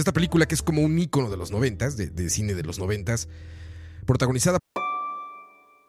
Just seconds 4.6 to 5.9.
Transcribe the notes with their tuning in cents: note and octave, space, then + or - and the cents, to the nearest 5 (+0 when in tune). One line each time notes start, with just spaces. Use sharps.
D6 -5